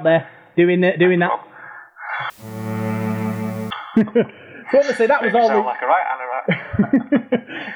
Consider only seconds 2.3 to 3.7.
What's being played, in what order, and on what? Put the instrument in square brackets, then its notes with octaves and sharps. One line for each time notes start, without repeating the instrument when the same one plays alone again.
[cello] A2 F#3